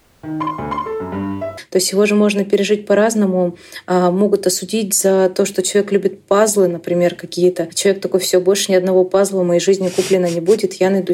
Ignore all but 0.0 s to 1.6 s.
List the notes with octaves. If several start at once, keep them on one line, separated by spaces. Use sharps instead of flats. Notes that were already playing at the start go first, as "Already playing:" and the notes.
D#3
C6
D2
C6
A4
F#2
G2
E5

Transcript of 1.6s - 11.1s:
То есть его же можно пережить по-разному. Могут осудить за то, что человек любит пазлы, например, какие-то. Человек такой, все, больше ни одного пазла в моей жизни куплено не будет, я найду